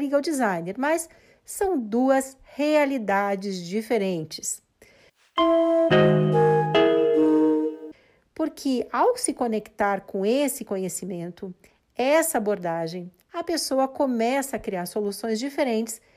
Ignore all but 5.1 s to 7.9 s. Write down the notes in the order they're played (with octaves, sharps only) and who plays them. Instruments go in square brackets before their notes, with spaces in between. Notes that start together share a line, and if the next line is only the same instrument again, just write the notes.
[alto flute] E4 [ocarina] E5 [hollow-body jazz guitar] C6
[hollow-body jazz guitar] D#3 F#4 D#5 [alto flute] G#3 [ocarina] C5
[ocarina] A#4 [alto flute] G#5
[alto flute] E4 [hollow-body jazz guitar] G#4 E5 [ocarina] A#4
[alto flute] D#4